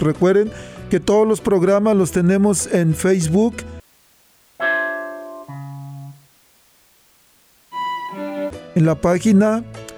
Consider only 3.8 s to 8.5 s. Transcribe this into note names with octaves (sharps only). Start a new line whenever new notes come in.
D4 F4 G4 C5 C#5 E5
C#3
B5
G3 D4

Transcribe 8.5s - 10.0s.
en la página